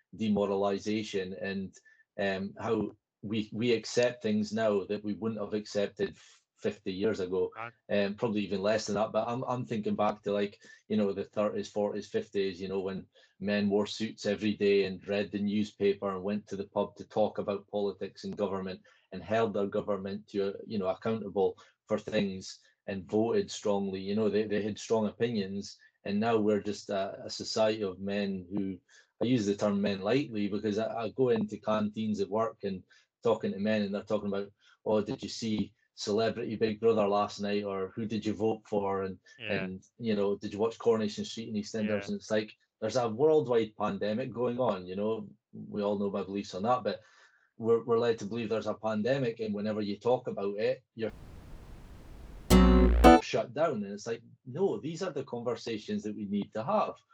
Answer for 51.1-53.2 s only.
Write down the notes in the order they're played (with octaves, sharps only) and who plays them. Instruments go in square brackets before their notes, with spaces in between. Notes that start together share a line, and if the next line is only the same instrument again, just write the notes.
[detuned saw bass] A#1 [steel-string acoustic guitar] B2 F#3 C4
[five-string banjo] B3 E4 D5 [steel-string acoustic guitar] A4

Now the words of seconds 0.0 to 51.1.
demoralization and um, how we we accept things now that we wouldn't have accepted 50 years ago, and um, probably even less than that. But I'm, I'm thinking back to like, you know, the 30s, 40s, 50s, you know, when men wore suits every day and read the newspaper and went to the pub to talk about politics and government and held their government to, you know, accountable for things and voted strongly. You know, they, they had strong opinions. And now we're just a, a society of men who, I use the term men lightly because I, I go into canteens at work and talking to men and they're talking about, oh, did you see celebrity Big Brother last night, or who did you vote for, and yeah. and you know, did you watch Coronation Street in EastEnders? Yeah. And it's like there's a worldwide pandemic going on. You know, we all know my beliefs on that, but we're, we're led to believe there's a pandemic, and whenever you talk about it, you're